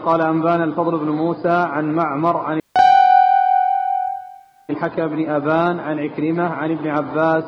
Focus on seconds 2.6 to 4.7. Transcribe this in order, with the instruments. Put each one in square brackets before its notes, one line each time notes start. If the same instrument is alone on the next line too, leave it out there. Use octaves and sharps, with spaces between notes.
[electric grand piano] F#5 G5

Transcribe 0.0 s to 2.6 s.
قال أنبانا الفضل بن موسى عن معمر عن